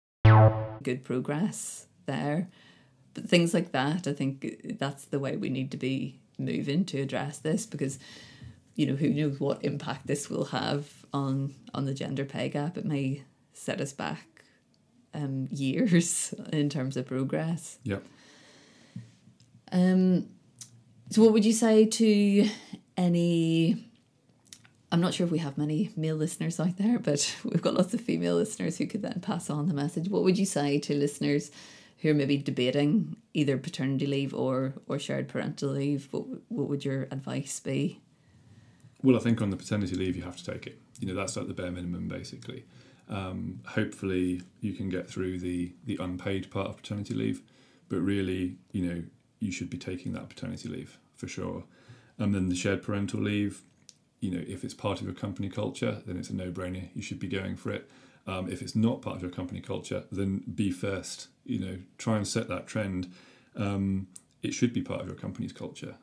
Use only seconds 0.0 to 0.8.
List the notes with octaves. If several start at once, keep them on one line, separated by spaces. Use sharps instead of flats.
A2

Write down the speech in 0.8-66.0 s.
good progress there but things like that, I think that's the way we need to be moving to address this because you know who knows what impact this will have on on the gender pay gap. It may set us back um, years in terms of progress. Yep. Um. So, what would you say to any? I'm not sure if we have many male listeners out there, but we've got lots of female listeners who could then pass on the message. What would you say to listeners who are maybe debating either paternity leave or or shared parental leave, what what would your advice be? Well, I think on the paternity leave you have to take it. You know that's like the bare minimum, basically. Um, hopefully, you can get through the the unpaid part of paternity leave, but really, you know, you should be taking that paternity leave for sure. And then the shared parental leave, you know, if it's part of your company culture, then it's a no brainer. You should be going for it. Um, if it's not part of your company culture, then be first. You know, try and set that trend. Um, it should be part of your company's culture